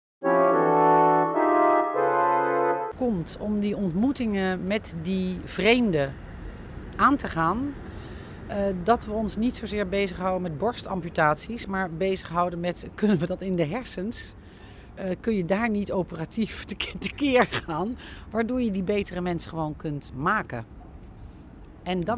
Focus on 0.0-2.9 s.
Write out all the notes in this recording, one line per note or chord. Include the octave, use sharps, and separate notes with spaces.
F3 C4 C#4 E4 G4 C#5
E3 D4 F#4 A4
D#4 F4 G4 G#4 E5
C#3 F4 G#4 A4 B4 C5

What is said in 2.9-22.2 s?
komt om die ontmoetingen met die vreemden aan te gaan. Uh, dat we ons niet zozeer bezighouden met borstamputaties, maar bezighouden met kunnen we dat in de hersens? Uh, kun je daar niet operatief tekeer gaan, waardoor je die betere mens gewoon kunt maken. En dat